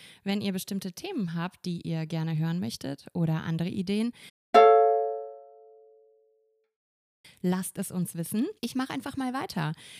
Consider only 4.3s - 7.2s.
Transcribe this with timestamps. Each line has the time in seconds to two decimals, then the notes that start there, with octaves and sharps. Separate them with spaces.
4.54 A4 C#5 F5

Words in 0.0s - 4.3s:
Wenn ihr bestimmte Themen habt, die ihr gerne hören möchtet oder andere Ideen,